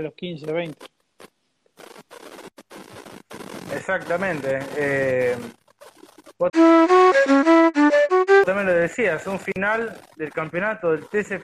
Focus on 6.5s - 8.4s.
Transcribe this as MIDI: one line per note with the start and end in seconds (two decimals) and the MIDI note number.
6.55 6.87 64
6.88 7.13 66
7.13 7.26 73
7.28 7.45 61
7.45 7.67 64
7.75 7.91 62
7.91 8.05 74
8.10 8.22 66
8.28 8.39 67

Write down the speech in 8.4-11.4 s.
también lo decías, un final del campeonato del TC